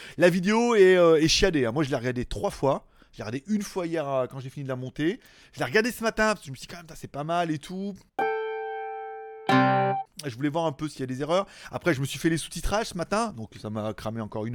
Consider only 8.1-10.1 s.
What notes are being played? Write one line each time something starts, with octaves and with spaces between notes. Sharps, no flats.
A4 G5
C3 G3 G5